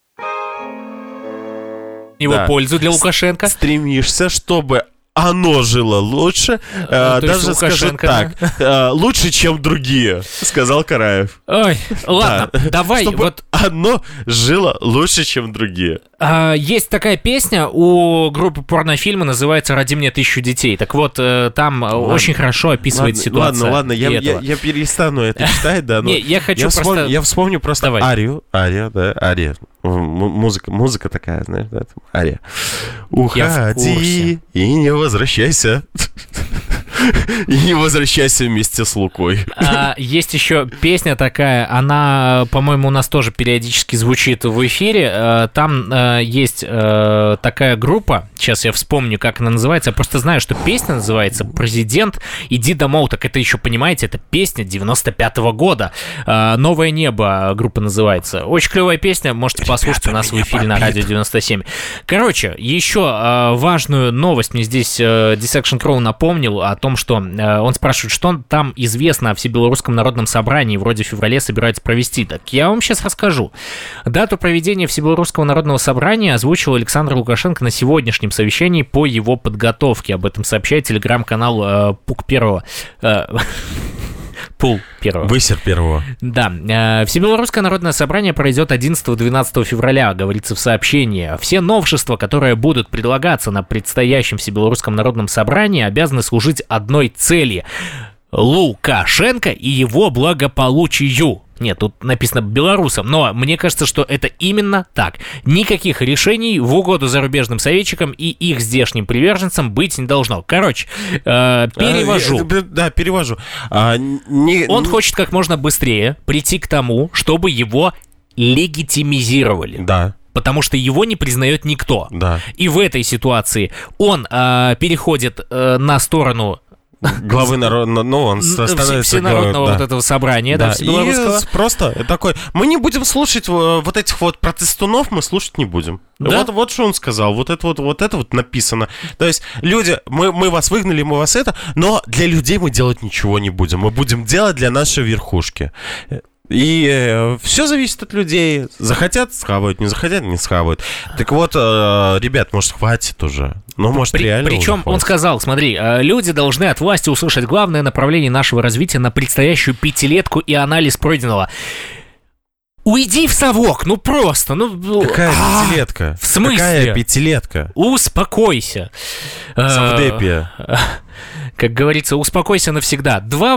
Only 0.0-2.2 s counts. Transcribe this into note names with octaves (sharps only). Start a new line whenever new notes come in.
G#4 A#4 C5 D#5 G#5
A3 C4 C#5
A2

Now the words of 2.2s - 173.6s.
него да. пользу для Лукашенко. Стремишься, чтобы оно жило лучше, а, даже скажу так, да? лучше, чем другие, сказал Караев. Ой, ладно, да. давай. Чтобы вот оно жило лучше, чем другие. А, есть такая песня у группы порнофильма, называется «Ради мне тысячу детей». Так вот, э, там ладно, очень хорошо описывает ладно, ситуацию. Ладно, ладно, я, я, я перестану это читать, да. Но Не, я хочу я просто... Вспомню, я вспомню просто Давай. арию, ария, да, ария. Музыка, музыка такая, знаешь, да, ария. Уходи и не возвращайся. И не возвращайся вместе с Лукой. А, есть еще песня такая, она, по-моему, у нас тоже периодически звучит в эфире. А, там а, есть а, такая группа сейчас я вспомню, как она называется. Я просто знаю, что песня называется «Президент, иди домой». Так это еще, понимаете, это песня 95-го года. А, «Новое небо» группа называется. Очень клевая песня, можете Ребята, послушать у нас в эфире на радио 97. Короче, еще а, важную новость мне здесь а, Dissection Crow напомнил о том, что а, он спрашивает, что там известно о Всебелорусском народном собрании, вроде в феврале собираются провести. Так я вам сейчас расскажу. Дату проведения Всебелорусского народного собрания озвучил Александр Лукашенко на сегодняшнем совещании по его подготовке. Об этом сообщает телеграм-канал э, Пук Первого. Э, Пул первого. Высер первого. Да. Э, Всебелорусское народное собрание пройдет 11-12 февраля, говорится в сообщении. Все новшества, которые будут предлагаться на предстоящем Всебелорусском народном собрании, обязаны служить одной цели Лукашенко и его благополучию. Нет, тут написано белорусам, но мне кажется, что это именно так. Никаких решений в угоду зарубежным советчикам и их здешним приверженцам быть не должно. Короче, э, перевожу. А, да, перевожу. А, не, Он не... хочет как можно быстрее прийти к тому, чтобы его легитимизировали. Да потому что его не признает никто. Да. И в этой ситуации он э, переходит э, на сторону главы народного, ну, он становится Всенародного главой, вот этого собрания, да, да и просто такой, мы не будем слушать вот этих вот протестунов, мы слушать не будем. Да? Вот, вот что он сказал, вот это вот, вот это вот написано. То есть, люди, мы, мы вас выгнали, мы вас это, но для людей мы делать ничего не будем. Мы будем делать для нашей верхушки. И э, все зависит от людей. Захотят схавают, не захотят не схавают. Так вот, э, ребят, может, хватит уже. Ну, может, При, реально. Причем он сказал: смотри, э, люди должны от власти услышать главное направление нашего развития на предстоящую пятилетку и анализ пройденного. Уйди в совок, ну просто, ну... ну Какая а, пятилетка? В смысле? Какая пятилетка? Успокойся. Савдепия. Как говорится, успокойся навсегда. Два